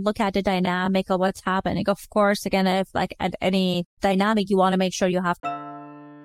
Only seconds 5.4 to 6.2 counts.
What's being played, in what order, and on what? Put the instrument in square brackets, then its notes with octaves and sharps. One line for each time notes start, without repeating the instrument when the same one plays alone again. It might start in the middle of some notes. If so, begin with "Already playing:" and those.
[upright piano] D3 E7 [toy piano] C5 F5 E6